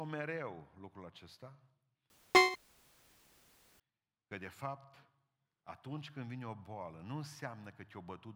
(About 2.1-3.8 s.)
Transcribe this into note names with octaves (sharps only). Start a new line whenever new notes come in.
F#4 C6 C7